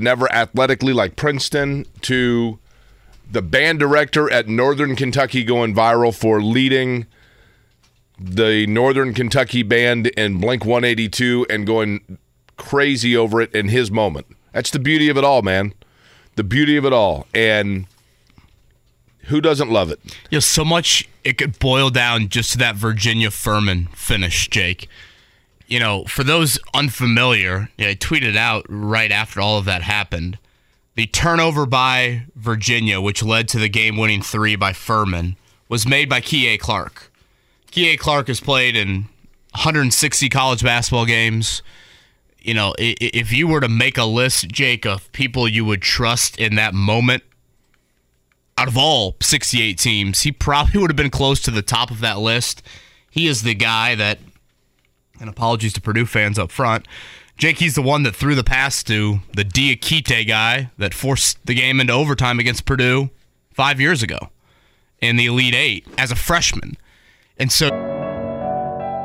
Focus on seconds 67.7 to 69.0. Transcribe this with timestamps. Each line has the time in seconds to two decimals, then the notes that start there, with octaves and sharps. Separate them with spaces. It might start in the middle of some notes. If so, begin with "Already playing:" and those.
Already playing: F#1 F#2 C#5 E5
67.89 D3
68.02 C#5 E5
68.15 F#1
68.41 F#2 D5 F#5
68.67 F#1
68.79 E5 G5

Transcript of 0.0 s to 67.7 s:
never athletically, like Princeton, to the band director at Northern Kentucky going viral for leading the Northern Kentucky band in Blink 182 and going crazy over it in his moment. That's the beauty of it all, man. The beauty of it all. And who doesn't love it? You know, so much it could boil down just to that Virginia Furman finish, Jake. You know, for those unfamiliar, yeah, I tweeted out right after all of that happened. The turnover by Virginia, which led to the game winning three by Furman, was made by Kihei Clark. Kihei Clark has played in 160 college basketball games. You know, if you were to make a list, Jake, of people you would trust in that moment, out of all 68 teams, he probably would have been close to the top of that list. He is the guy that, and apologies to Purdue fans up front, Jake, he's the one that threw the pass to the Diakite guy that forced the game into overtime against Purdue five years ago in the Elite Eight as a freshman. And so